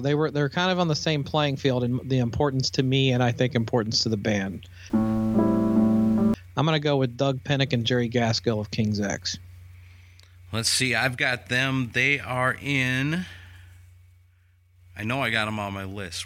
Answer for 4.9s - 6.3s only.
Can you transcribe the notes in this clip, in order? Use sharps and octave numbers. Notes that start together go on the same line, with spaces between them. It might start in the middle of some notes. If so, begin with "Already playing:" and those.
A2
G3 C4 E4
A2
G3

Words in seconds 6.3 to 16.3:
I'm gonna go with Doug Pinnick and Jerry Gaskill of King's X. Let's see. I've got them. They are in. I know I got them on my list.